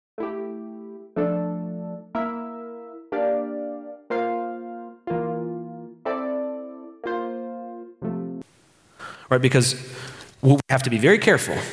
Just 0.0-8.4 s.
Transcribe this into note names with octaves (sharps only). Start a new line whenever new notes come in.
A3 E4 G4
F3 A3 D4 A4
A#3 E4 A#4 E5
A#3 D4 G4 D5 F5
A#3 F4 C5 F5
E3 A#3 F4
C4 E4 A4 D5
A#3 F4 C5
C3 F3 A3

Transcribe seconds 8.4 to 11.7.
right? Because we have to be very careful